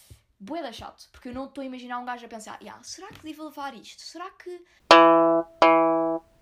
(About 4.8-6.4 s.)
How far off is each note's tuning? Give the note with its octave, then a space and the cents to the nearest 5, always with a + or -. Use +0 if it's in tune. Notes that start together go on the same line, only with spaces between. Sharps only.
E3 +10
E3 -5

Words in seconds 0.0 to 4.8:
Boeda chato, porque eu não estou a imaginar um gajo a pensar, yeah, será que devo levar isto? Será que